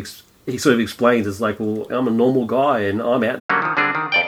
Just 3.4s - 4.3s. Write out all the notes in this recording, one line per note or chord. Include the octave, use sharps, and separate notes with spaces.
D3 F#3 G3 A#3 C#4
D#3 F3
D3 G3 C4 D4 G#4
D#3
F2 D5 G5